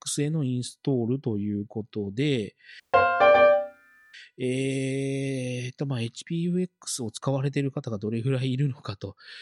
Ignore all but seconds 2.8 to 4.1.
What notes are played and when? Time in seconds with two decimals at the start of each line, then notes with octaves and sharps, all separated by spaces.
2.94 C5 F5
3.20 D5 G5
3.34 D5 G5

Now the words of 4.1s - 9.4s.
えーと、まあ、HPUX を使われている方がどれぐらいいるのかと